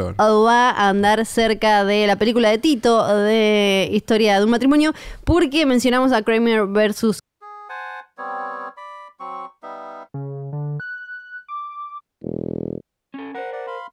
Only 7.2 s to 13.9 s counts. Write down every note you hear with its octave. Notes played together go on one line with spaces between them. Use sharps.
G#4
C5 F#5 G#5 A5
G3 B3 C4 C#5
D5 B5
F#3 C4 C#6
G3 B3 D#4 E5
C#3
D3
F#6
D6
E1
C#4 A4
A#4 C5 F#5
D5 F#5
F5 B5 C6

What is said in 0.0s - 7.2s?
o va a andar cerca de la película de Tito, de Historia de un matrimonio, porque mencionamos a Kramer versus